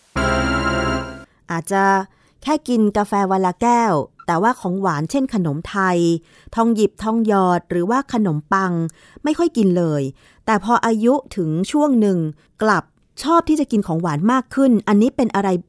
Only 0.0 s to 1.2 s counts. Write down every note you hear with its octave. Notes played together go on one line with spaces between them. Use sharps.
C#2 C3 C4 E4 F6